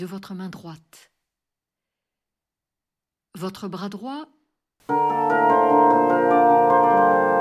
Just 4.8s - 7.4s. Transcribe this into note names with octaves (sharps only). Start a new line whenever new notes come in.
D3 A#4
A#3 A4
A2 A#4
D3 C5
D3
A#2 C5
F3 A#4
D3 D5
D3
A#3 C5
D5
G3
C5
F3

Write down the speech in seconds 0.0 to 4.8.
votre main droite. Votre bras droit